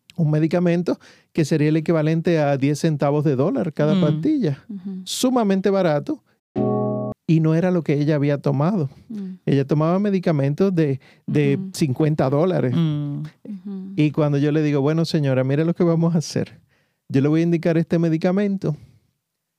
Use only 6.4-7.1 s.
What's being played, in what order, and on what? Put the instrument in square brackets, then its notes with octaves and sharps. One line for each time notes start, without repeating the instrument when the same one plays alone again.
[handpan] B2 G#3 C#4 F#4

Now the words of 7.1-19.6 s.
y no era lo que ella había tomado. Mm. Ella tomaba medicamentos de, 50 dólares. Mm. Y cuando yo le digo, bueno señora, mire lo que vamos a hacer. Yo le voy a indicar este medicamento,